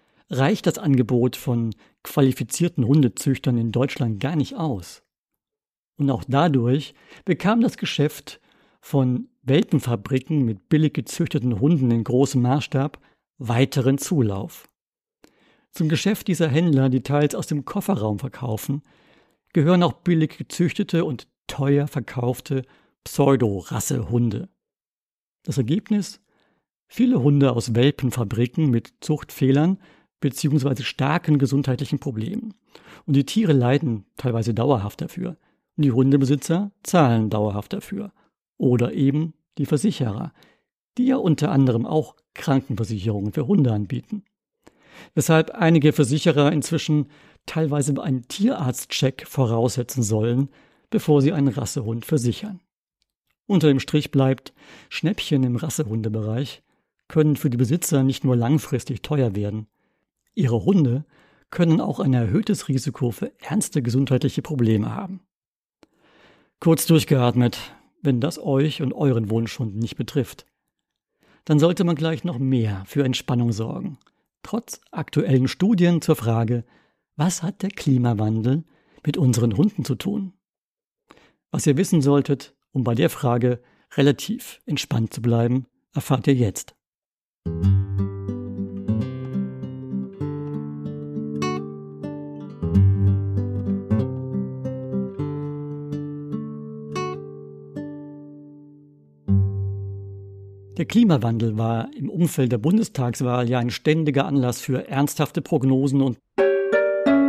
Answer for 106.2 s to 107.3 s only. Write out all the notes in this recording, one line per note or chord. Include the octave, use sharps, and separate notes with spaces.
G4 C#5
A#4 D5
C#4 E5